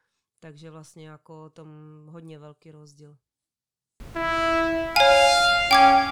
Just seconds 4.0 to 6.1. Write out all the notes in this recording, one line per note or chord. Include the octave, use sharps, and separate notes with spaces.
E4
C#5 F5 G#5
C#4 G5 D6 G#6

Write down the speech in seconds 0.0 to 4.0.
Takže vlastně jako tam hodně velký rozdíl.